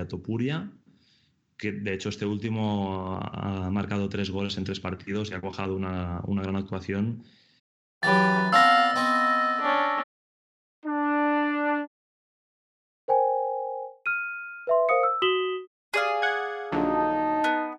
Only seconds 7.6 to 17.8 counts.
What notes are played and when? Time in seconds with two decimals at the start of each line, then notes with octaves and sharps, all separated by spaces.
8.03 F#2 E3 G4 B4 A6
8.53 B3 C4 D4 F5 E6 A#6
8.96 B3 C4 D#5
9.61 C#4 D4
10.86 D4
13.08 A#4 C5 G5 G#5
14.06 F6 D#7
14.67 B4 E5 C6
14.89 A#4 C5 F5 D#6 C#7
15.03 E6
15.22 F#4 D#6 B6 E7 F#7 G7
15.94 G#4 D5 F5
16.22 F#5 G#6
16.72 A#1 D3 F#3 D#4 A5
17.44 B3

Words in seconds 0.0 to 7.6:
a Topuria, que de hecho este último ha marcado tres goles en tres partidos y ha cojado una, una gran actuación